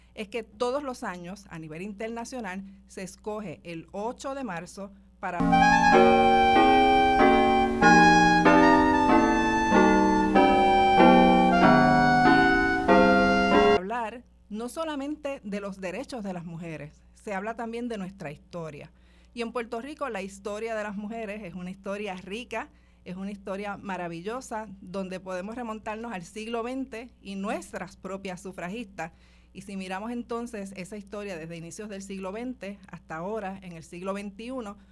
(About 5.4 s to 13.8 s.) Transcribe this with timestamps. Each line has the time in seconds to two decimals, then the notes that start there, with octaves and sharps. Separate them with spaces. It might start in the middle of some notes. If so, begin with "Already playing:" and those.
Already playing: F3 A#3 C#4
5.52 G5
5.61 G#5
5.72 A5
5.82 G#5
5.92 A#3 D4 F#4 A#4 C#5 G5
6.55 C4 E4 G#4 C#5
7.19 A#3 C#4 F#4 A4
7.81 F3 A#3 D#4 G4 G#5
8.45 C4 D#4 G4 B4 D5 A5
8.56 A5
8.61 A#5
8.72 A5
8.77 A#5
8.93 A5
9.09 A#3 C#4 E4 A4
9.71 G3 A#3 D#4 F#4 A4
10.35 G#3 C#4 F#4 B4 D5 G5
10.98 F#3 B3 E4 G4 C5
11.52 F5
11.61 D#3 G#3 B3 D4 F4 F#5
12.25 C#4 E4 G4
12.88 G3 C4 E4 G#4 C5 F5
13.51 A3 D4 F4 G#4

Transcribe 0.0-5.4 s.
es que todos los años a nivel internacional se escoge el 8 de marzo para